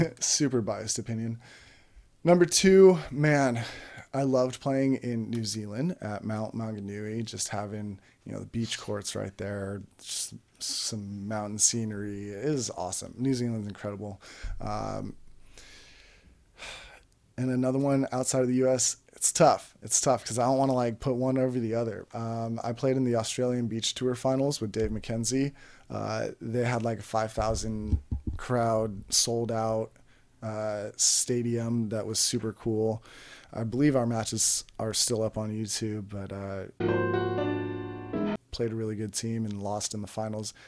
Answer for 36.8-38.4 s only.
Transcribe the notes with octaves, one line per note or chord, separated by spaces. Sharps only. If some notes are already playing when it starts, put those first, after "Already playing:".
Already playing: G#2 F3 A#3 F#4
C5
F#4
D4
E3 G#3 B3 E4